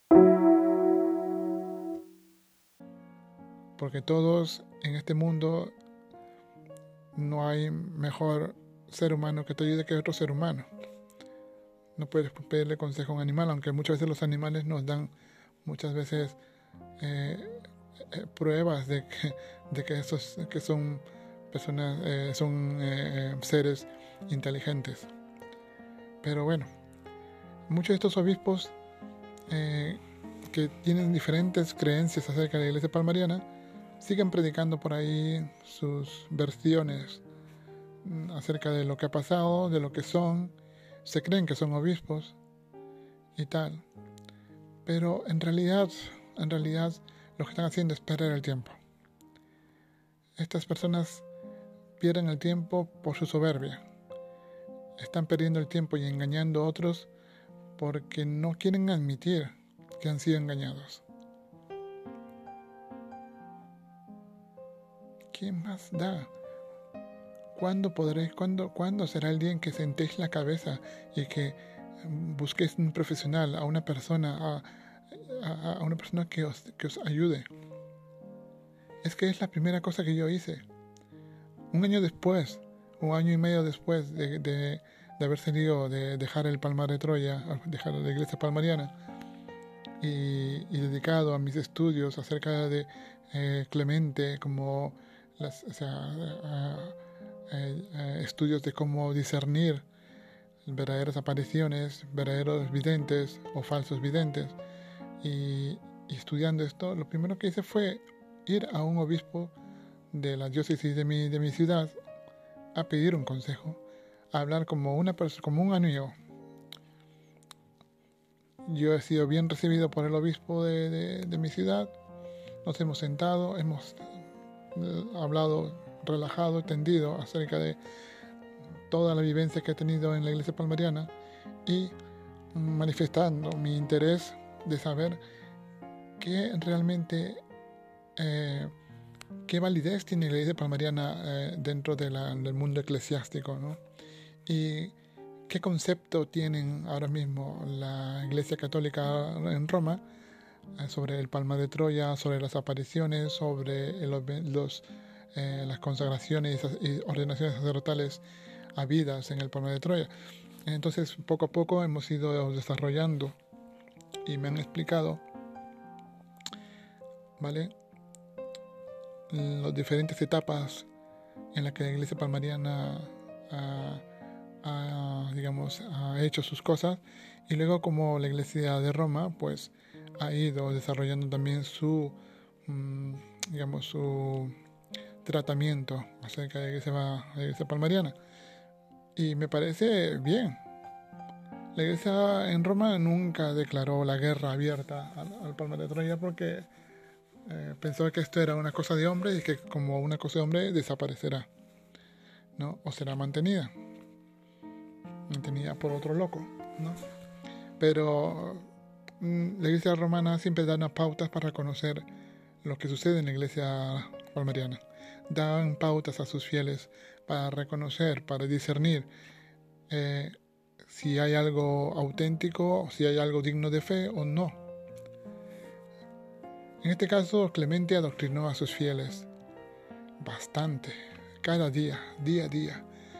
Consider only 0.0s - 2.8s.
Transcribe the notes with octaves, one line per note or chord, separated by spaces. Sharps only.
F#3 E4